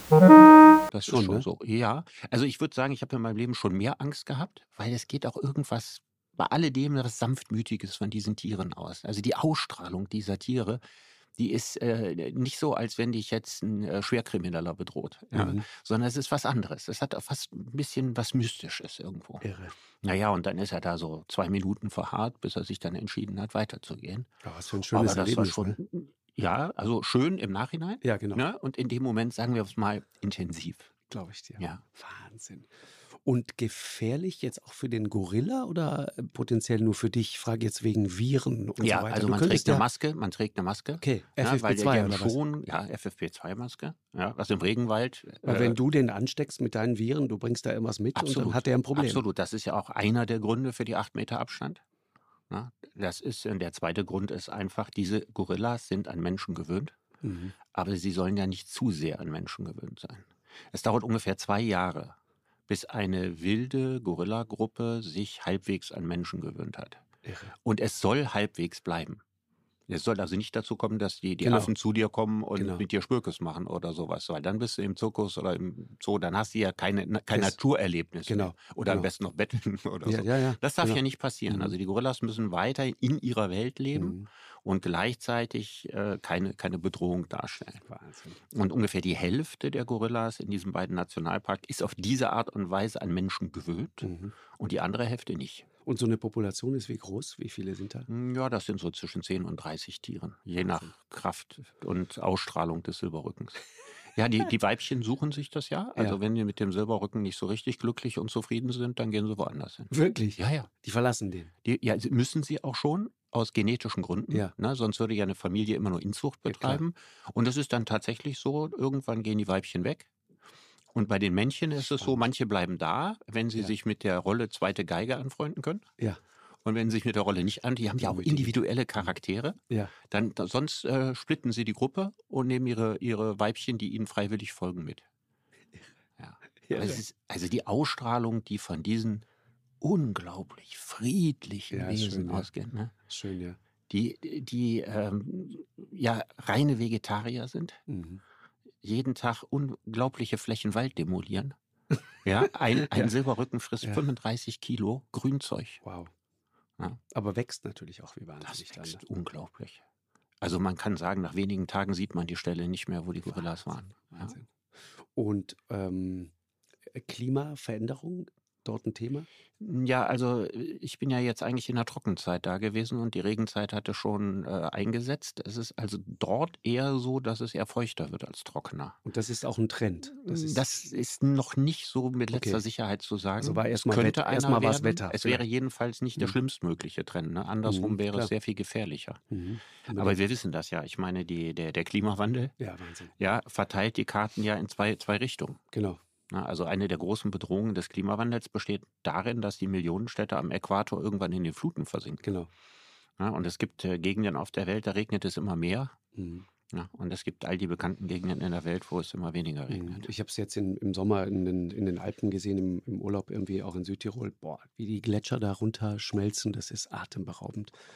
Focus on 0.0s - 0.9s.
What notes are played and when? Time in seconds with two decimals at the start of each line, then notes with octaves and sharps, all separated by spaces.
0.11 D#3
0.20 F#3
0.29 D#4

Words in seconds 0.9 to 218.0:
Das schon, ist schon ne? so. Ja. Also ich würde sagen, ich habe in meinem Leben schon mehr Angst gehabt, weil es geht auch irgendwas bei alledem was Sanftmütiges von diesen Tieren aus. Also die Ausstrahlung dieser Tiere die ist äh, nicht so, als wenn dich jetzt ein äh, Schwerkrimineller bedroht, ja, mhm. sondern es ist was anderes. Es hat fast ein bisschen was Mystisches irgendwo. Irre. Naja, und dann ist er da so zwei Minuten verharrt, bis er sich dann entschieden hat, weiterzugehen. Ja, was für ein schönes Aber das Erlebnis, war schon, ne? Ja, also schön im Nachhinein. Ja, genau. Ne? Und in dem Moment, sagen wir es mal, intensiv. Glaube ich dir. Ja. Wahnsinn. Und gefährlich jetzt auch für den Gorilla oder potenziell nur für dich? Ich frage jetzt wegen Viren und ja, so weiter. also man trägt eine Maske, man trägt eine Maske. Okay, FFP2 ja, oder schon, was? ja, FFP2-Maske, ja, was im Regenwald. Weil äh, wenn du den ansteckst mit deinen Viren, du bringst da irgendwas mit absolut, und dann hat er ein Problem. Absolut, das ist ja auch einer der Gründe für die 8 Meter Abstand. Ja, das ist, und der zweite Grund ist einfach, diese Gorillas sind an Menschen gewöhnt, mhm. aber sie sollen ja nicht zu sehr an Menschen gewöhnt sein. Es dauert ungefähr zwei Jahre, bis eine wilde Gorilla-Gruppe sich halbwegs an Menschen gewöhnt hat. Irre. Und es soll halbwegs bleiben. Es soll also nicht dazu kommen, dass die, die genau. Affen zu dir kommen und genau. mit dir Spürkes machen oder sowas, weil dann bist du im Zirkus oder im Zoo, dann hast du ja keine, kein das, Naturerlebnis. Genau. Oder genau. am besten noch Betten oder ja, so. Ja, ja. Das darf genau. ja nicht passieren. Mhm. Also die Gorillas müssen weiter in ihrer Welt leben mhm. und gleichzeitig äh, keine, keine Bedrohung darstellen. Wahnsinn. Und ungefähr die Hälfte der Gorillas in diesen beiden Nationalparks ist auf diese Art und Weise an Menschen gewöhnt mhm. und die andere Hälfte nicht. Und so eine Population ist wie groß? Wie viele sind da? Hm, ja, das sind so zwischen 10 und 30 Tieren, je nach Kraft und Ausstrahlung des Silberrückens. Ja, die, die Weibchen suchen sich das ja. Also ja. wenn die mit dem Silberrücken nicht so richtig glücklich und zufrieden sind, dann gehen sie woanders hin. Wirklich? Ja, ja. Die verlassen den. Die, ja, müssen sie auch schon aus genetischen Gründen. Ja. Ne, sonst würde ja eine Familie immer nur Inzucht betreiben. Ja, und es ist dann tatsächlich so, irgendwann gehen die Weibchen weg und bei den Männchen ist es so, manche bleiben da, wenn sie ja. sich mit der Rolle zweite Geige anfreunden können. Ja. Und wenn sie sich mit der Rolle nicht an, die haben ja auch individuelle Charaktere. Ja. Dann sonst äh, splitten sie die Gruppe und nehmen ihre ihre Weibchen, die ihnen freiwillig folgen, mit. Ja. ja also, ist, also die Ausstrahlung, die von diesen unglaublich friedlichen ja, Wesen schön, ausgeht. Ne? Schön, ja. Die, die ähm, ja reine Vegetarier sind, mhm. Jeden Tag unglaubliche Flächen Wald demolieren. Ja, ein, ein ja. Silberrücken frisst ja. 35 Kilo Grünzeug. Wow. Ja. Aber wächst natürlich auch wie wahnsinnig. Das wächst dann, ne? unglaublich. Also man kann sagen, nach wenigen Tagen sieht man die Stelle nicht mehr, wo die Gorillas waren. Wahnsinn. Und ähm, Klimaveränderung dort ein Thema? Ja, also ich bin ja jetzt eigentlich in der Trockenzeit da gewesen und die Regenzeit hatte schon äh, eingesetzt. Es ist also dort eher so, dass es eher feuchter wird als trockener. Und das ist auch ein Trend. Das ist, das ist noch nicht so mit letzter okay. Sicherheit zu sagen. Also war erstmal könnte Wetter, erstmal war es Wetter. Es wäre jedenfalls nicht mhm. der schlimmstmögliche Trend. Ne? Andersrum mhm, wäre klar. es sehr viel gefährlicher. Mhm. Aber wir wissen das ja. Ich meine, die, der, der Klimawandel ja, Wahnsinn. ja, verteilt die Karten ja in zwei, zwei Richtungen. Genau. Also eine der großen Bedrohungen des Klimawandels besteht darin, dass die Millionenstädte am Äquator irgendwann in den Fluten versinken. Genau. Ja, und es gibt äh, Gegenden auf der Welt, da regnet es immer mehr. Mhm. Ja, und es gibt all die bekannten Gegenden in der Welt, wo es immer weniger mhm. regnet. Ich habe es jetzt in, im Sommer in den, in den Alpen gesehen, im, im, Urlaub irgendwie auch in Südtirol. Boah, wie die Gletscher da runter schmelzen, das ist atemberaubend.